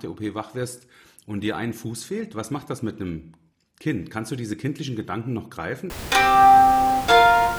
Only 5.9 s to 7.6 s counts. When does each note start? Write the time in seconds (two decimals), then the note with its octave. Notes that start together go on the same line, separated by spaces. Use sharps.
6.12 C4 G4
7.08 F4 A#4 F5